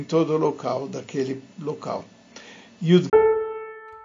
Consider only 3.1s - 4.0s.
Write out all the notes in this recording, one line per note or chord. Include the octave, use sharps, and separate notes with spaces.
A4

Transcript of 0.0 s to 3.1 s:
todo o local, daquele local. Yud